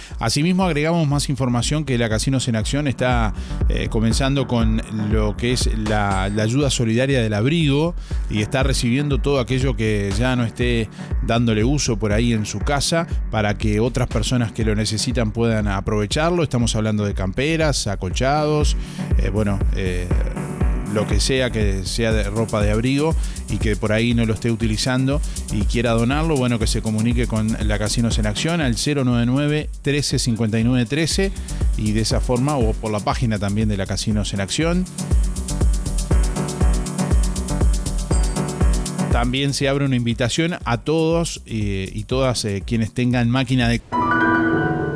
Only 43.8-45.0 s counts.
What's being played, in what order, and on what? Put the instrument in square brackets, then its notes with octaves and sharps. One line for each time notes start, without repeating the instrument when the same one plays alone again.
[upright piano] B1 A2 E3 B5
D6
F#6
B1 A2 E3 G6
F#6
E1 E2 D3
D3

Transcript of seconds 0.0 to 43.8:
Asimismo agregamos más información que la Casinos en Acción está eh, comenzando con lo que es la, ayuda solidaria del abrigo y está recibiendo todo aquello que ya no esté dándole uso por ahí en su casa para que otras personas que lo necesitan puedan aprovecharlo. Estamos hablando de camperas, acolchados, eh, bueno, lo que sea que sea de ropa de abrigo y que por ahí no lo esté utilizando y quiera donarlo, bueno, que se comunique con la Casinos en Acción al 099 13 59 13 y de esa forma o por la página también de la Casinos en Acción. También se abre una invitación a todos eh, y todas eh, quienes tengan máquina de